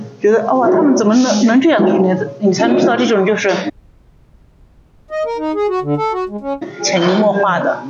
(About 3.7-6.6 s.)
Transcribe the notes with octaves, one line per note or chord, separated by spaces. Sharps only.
D#5
A#4
D#4
G#4
F#4
D3
A4
F#4
G#3
C#4